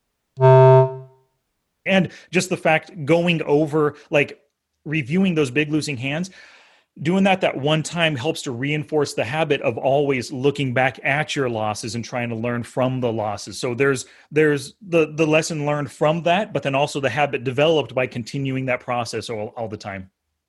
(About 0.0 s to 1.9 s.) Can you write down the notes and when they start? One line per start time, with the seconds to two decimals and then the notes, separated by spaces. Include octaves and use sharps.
0.39 C3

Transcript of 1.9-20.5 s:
And just the fact going over, like reviewing those big losing hands, doing that that one time helps to reinforce the habit of always looking back at your losses and trying to learn from the losses. So there's there's the the lesson learned from that, but then also the habit developed by continuing that process all, all the time.